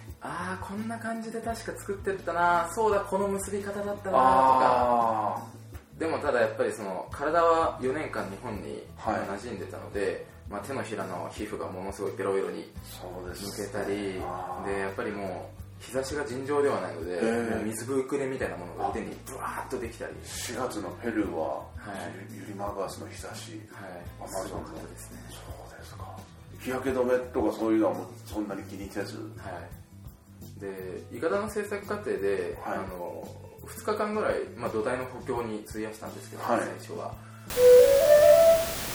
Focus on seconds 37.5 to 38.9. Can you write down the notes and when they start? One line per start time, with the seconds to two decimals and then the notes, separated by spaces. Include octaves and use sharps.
37.57 B4
37.79 C#5
38.00 E5
38.05 D5
38.23 E5